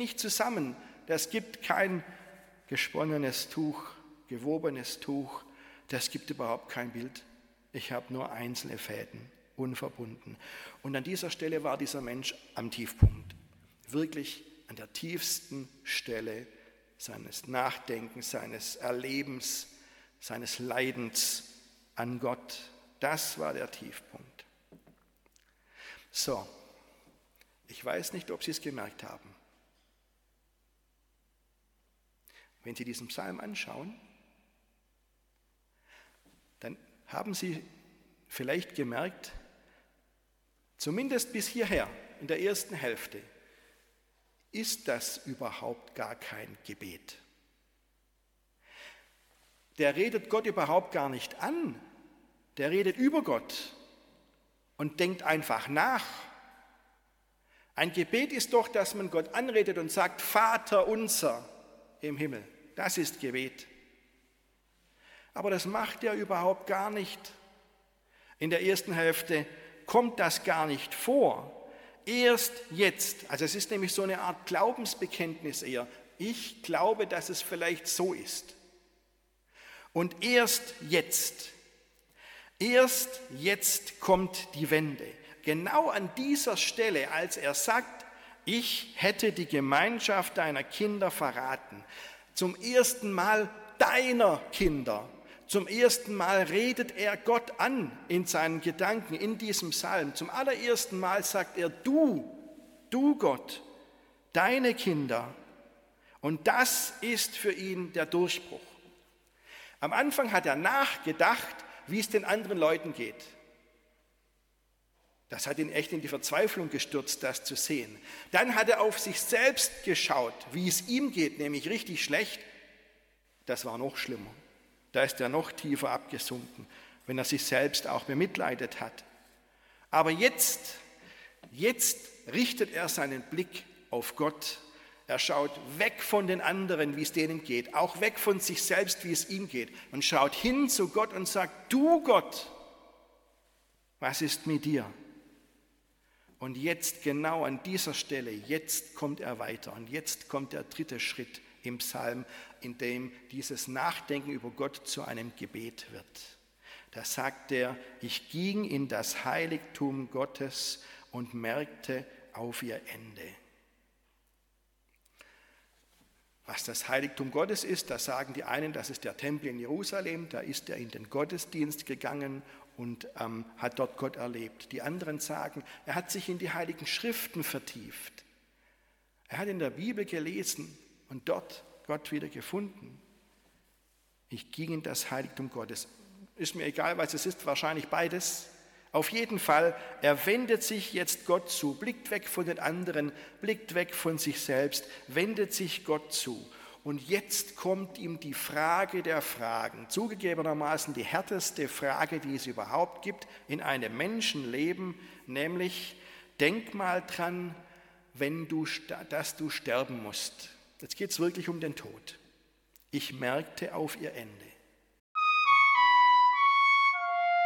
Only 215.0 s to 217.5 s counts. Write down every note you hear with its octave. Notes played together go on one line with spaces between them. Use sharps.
D#6
C#6
B5
C#6
F5